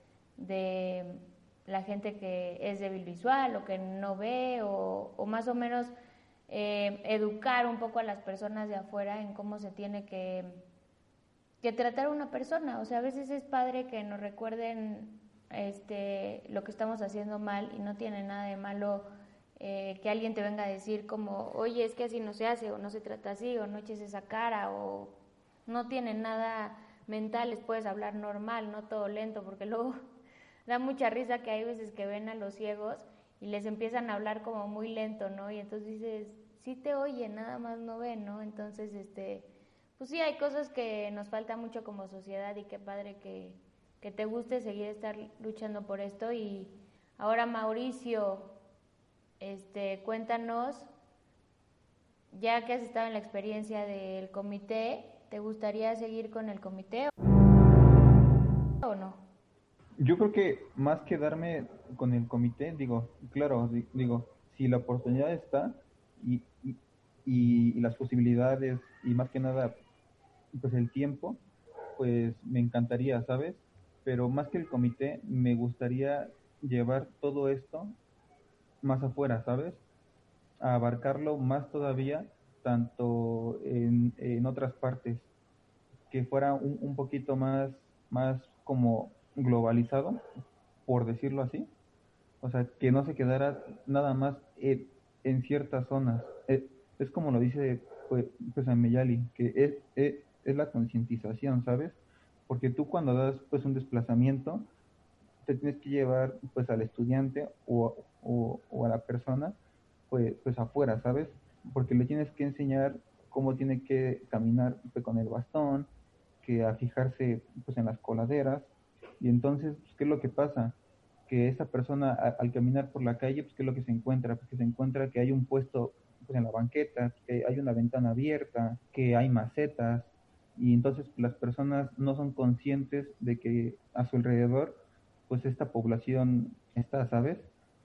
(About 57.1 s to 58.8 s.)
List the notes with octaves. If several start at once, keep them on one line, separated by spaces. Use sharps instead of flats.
C2 F2 B2 D3 F#3 G3